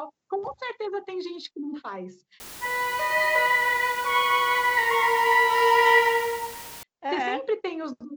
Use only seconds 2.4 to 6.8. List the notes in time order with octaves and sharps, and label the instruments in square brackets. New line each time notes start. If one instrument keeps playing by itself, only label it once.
[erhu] B4 [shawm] B5
[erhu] D#5
B4
[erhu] B4 [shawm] C#6
[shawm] C#6
B5
B5
[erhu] A#4 [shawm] A#5
[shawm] C#6
B5
B5
[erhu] A#4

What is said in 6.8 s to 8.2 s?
É. sempre tem os